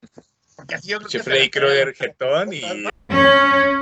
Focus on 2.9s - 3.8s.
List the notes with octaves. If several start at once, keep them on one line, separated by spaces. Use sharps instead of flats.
C#4